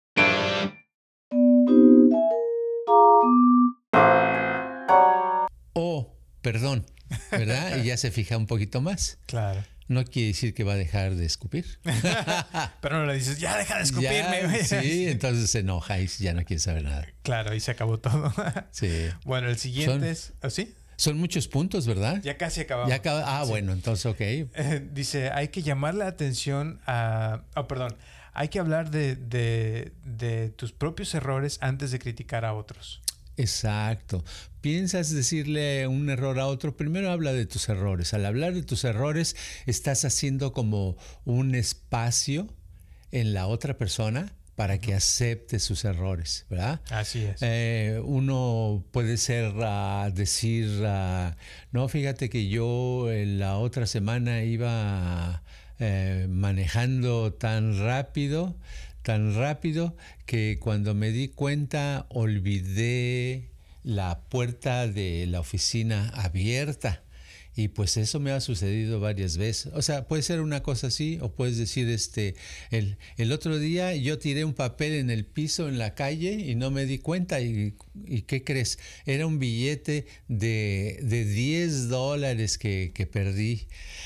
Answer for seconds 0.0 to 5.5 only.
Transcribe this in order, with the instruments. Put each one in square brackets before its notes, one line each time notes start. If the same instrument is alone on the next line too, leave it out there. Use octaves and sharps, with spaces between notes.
[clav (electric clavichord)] A#1 G2 E3 [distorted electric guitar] G3 D4 [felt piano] D7
[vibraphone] B3 D5
B3 C4 D#4 F4 G4 C5
E5 G#5
A#4
F4 G#4 F5 A#5 D6
B3 D6
[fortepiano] A1 D6 [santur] C4 F4 F#4
[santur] G#5
[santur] F#3 G3 C#5 [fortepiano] F#5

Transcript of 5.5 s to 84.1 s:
oh, perdón, ¿verdad? Y ya se fija un poquito más. Claro no quiere decir que va a dejar de escupir. Pero no le dices, ya deja de escupirme. sí, entonces se enoja y ya no quiere saber nada. Claro, y se acabó todo. sí. Bueno, el siguiente es. ¿oh, ¿Sí? Son muchos puntos, ¿verdad? Ya casi acabamos. Ya ah, bueno, entonces, ok. dice, hay que llamar la atención a... Oh, perdón. Hay que hablar de, de, de tus propios errores antes de criticar a otros. Exacto. Piensas decirle un error a otro, primero habla de tus errores. Al hablar de tus errores, estás haciendo como un espacio en la otra persona para que acepte sus errores, ¿verdad? Así es. Eh, uno puede ser a decir, no, fíjate que yo la otra semana iba eh, manejando tan rápido tan rápido que cuando me di cuenta olvidé la puerta de la oficina abierta. Y pues eso me ha sucedido varias veces. O sea, puede ser una cosa así, o puedes decir, este, el, el otro día yo tiré un papel en el piso en la calle y no me di cuenta. ¿Y, y qué crees? Era un billete de, de 10 dólares que, que, perdí.